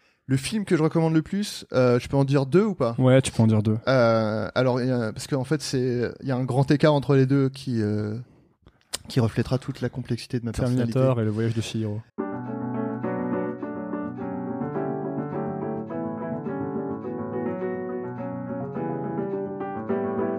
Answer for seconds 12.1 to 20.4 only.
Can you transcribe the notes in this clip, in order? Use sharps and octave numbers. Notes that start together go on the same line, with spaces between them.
G3 D4 G4
B2
A3 C#4
B2
A3 C#4
B2
F#3 B3 D4 F#4
B2
F#3 B3 D4 F#4
F#3
A3 D4
F#3
A3 D4
B2
F#3 C#4 G4
B2
F#3 C#4 G4
D3
G3 C#4 E4 G4
D3
G3 C#4 E4 G4
D3
F#3 A3 E4 G4
D3
F#3 A3 E4 G4
A2
E3 B3 E4
A2
E3 B3 E4
D3
G3 C#4
D3
G3 C#4
A2
E3 B3 F#4
A2
E3 B3 F#4
F#3
B3 F#4
F#3
B3 F#4
B2
F#3 C#4
B2
F#3 C#4
C#3
E3 G3 B3
C#3
E3 G3 B3
G3
D4 G4
G3
D4 G4
A2
G3 B3 E4 G4
A2
G3 B3 E4 G4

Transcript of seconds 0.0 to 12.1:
Le film que je recommande le plus, euh, je peux en dire deux ou pas? Ouais, tu peux en dire deux. Euh, alors, y a- parce qu'en fait, c'est il y a un grand écart entre les deux qui euh, qui reflètera toute la complexité de ma personnalité. Terminator et le voyage de Chihiro.